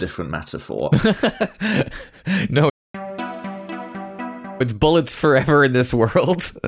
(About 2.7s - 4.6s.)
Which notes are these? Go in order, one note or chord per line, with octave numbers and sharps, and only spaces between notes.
G3
B3 E4
G3
B3 E4
G3
B3 E4
G3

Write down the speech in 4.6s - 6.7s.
it's bullets forever in this world.